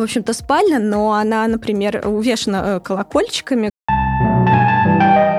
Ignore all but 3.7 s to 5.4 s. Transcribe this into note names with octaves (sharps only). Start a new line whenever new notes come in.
C2 A5
B2 F#3 A3
A5
G2 G#5
A5
E3 G3
G5
D#5